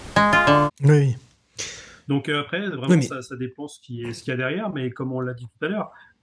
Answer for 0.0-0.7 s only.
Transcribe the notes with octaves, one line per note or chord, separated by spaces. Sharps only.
G#3
F4
D3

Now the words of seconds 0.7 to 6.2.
Oui. Donc euh, après, vraiment, Oui, mais- ça, ça dépend ce qui est ce qu'il y a derrière. Mais comme on l'a dit tout à l'heure,